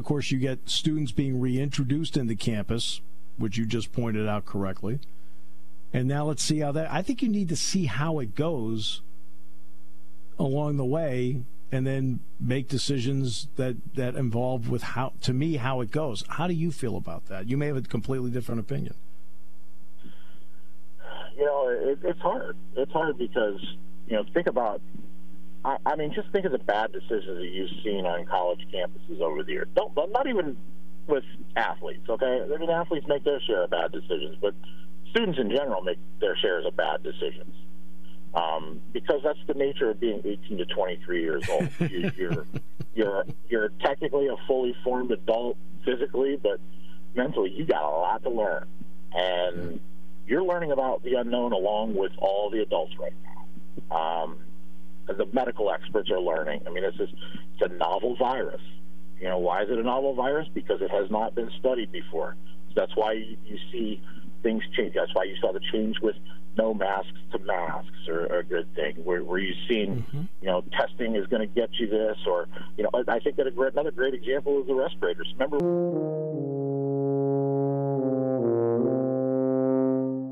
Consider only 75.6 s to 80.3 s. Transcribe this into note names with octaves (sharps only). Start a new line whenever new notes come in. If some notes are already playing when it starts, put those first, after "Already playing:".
Already playing: F3
D#3
C#3
C3
A#2
C3